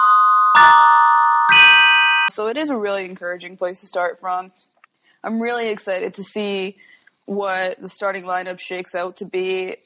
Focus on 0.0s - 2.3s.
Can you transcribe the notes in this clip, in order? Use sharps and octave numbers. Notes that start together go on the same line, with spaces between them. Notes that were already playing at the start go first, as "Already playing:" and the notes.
Already playing: C6 D#6 F#6
A#5 D6 F#6 A6
G6 B6 D#7 F#7